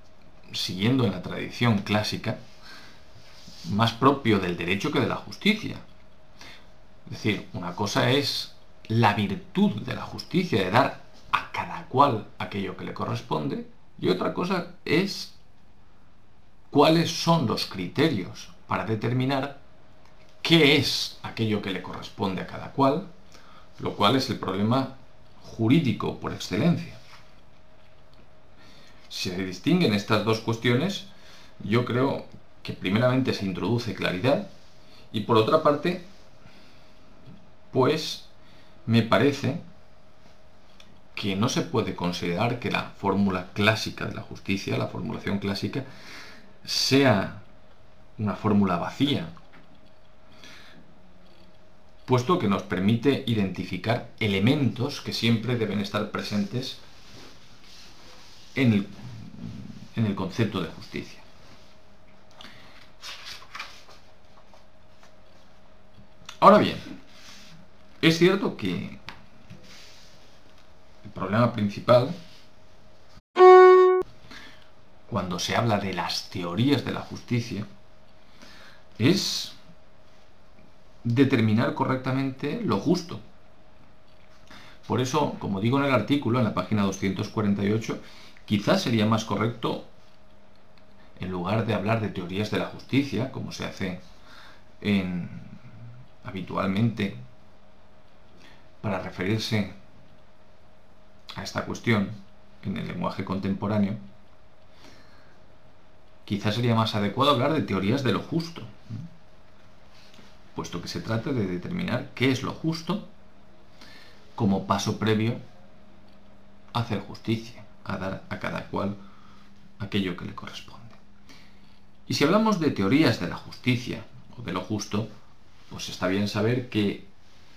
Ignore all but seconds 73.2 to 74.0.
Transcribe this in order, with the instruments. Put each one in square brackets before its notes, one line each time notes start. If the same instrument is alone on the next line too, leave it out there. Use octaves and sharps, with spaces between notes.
[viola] F#4 F#5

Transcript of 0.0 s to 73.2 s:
siguiendo en la tradición clásica, más propio del derecho que de la justicia. Es decir, una cosa es la virtud de la justicia, de dar a cada cual aquello que le corresponde, y otra cosa es cuáles son los criterios para determinar qué es aquello que le corresponde a cada cual, lo cual es el problema jurídico por excelencia. Si se distinguen estas dos cuestiones, yo creo que primeramente se introduce claridad y por otra parte, pues me parece que no se puede considerar que la fórmula clásica de la justicia, la formulación clásica, sea una fórmula vacía, puesto que nos permite identificar elementos que siempre deben estar presentes en el, concepto de justicia. Ahora bien, es cierto que el problema principal